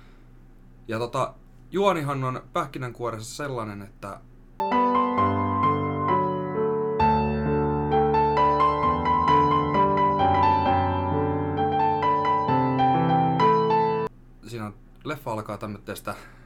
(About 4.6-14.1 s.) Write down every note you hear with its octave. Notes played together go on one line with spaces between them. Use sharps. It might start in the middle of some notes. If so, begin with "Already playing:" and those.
Already playing: G3 A5
B3 B5
C6
G2 C6
D3 C6
F#3 B5
A3
D2 A5
D3
A3 G5
A5
D4 B5
C6
E2 C6
B5
D3 B5
C6
G3 B5
B5
F#2 G5
B5
A5
F#2 G5
D3
A3 G5
G5
A5
D4 B5
B5
C3 A5
G5
E3
G5
A3 B5
A5